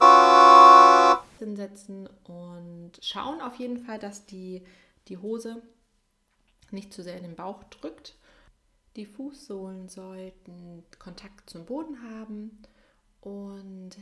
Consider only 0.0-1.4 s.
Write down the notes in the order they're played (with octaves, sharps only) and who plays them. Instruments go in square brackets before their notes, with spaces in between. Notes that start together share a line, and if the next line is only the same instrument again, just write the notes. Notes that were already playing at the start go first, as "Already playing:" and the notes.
[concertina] C#4 F4 F#4 B4 D6 E6